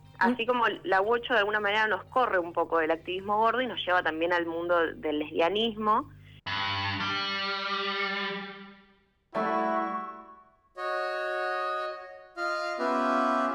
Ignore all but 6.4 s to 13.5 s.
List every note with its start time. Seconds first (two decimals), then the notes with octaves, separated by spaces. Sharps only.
6.47 G2
7.00 G3
9.35 G3 A3 E4 F#4 C#6
10.77 F#4 C#5 D#5
12.37 F4 D#5 F5 F6
12.79 B3 C#4 F4 G4 B4 E5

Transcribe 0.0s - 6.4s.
así como la U8 de alguna manera nos corre un poco del activismo gordo y nos lleva también al mundo del lesbianismo,